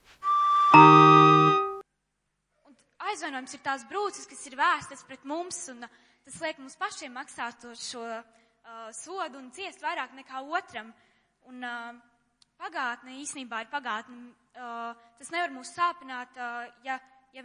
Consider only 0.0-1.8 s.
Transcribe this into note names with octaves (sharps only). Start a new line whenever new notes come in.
D6
D#3 G4 A#5 D#6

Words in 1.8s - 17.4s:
un aizvainojums ir tās brūces, kas ir vēstas pret mums, un tas liek mums pašiem maksāt šo uh, sodu un ciest vairāk nekā otram. Un uh, pagātne īstenībā ir pagātne. Uh, tas nevar mūs sāpināt, uh, ja, ja